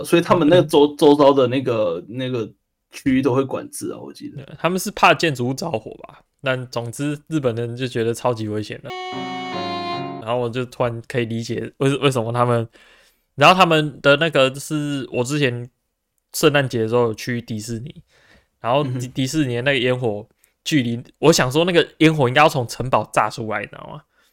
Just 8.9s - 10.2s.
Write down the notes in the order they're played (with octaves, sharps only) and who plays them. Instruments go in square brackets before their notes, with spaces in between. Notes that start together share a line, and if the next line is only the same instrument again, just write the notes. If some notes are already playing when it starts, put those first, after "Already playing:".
Already playing: [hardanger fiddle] F#4
[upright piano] C2 C3 F#3
[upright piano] G#2 F#3 C#4 [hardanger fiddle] F4
[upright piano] C#2 C#3 F#3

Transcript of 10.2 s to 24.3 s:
然后我就突然可以理解为为什么他们，然后他们的那个是我之前圣诞节的时候去迪士尼，然后迪迪士尼那个烟火距离，我想说那个烟火应该要从城堡炸出来，你知道吗？